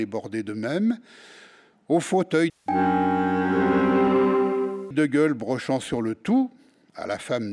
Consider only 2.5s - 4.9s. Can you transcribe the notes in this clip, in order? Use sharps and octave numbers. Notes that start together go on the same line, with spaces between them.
F#2 D4 G5 G#5
G3 C4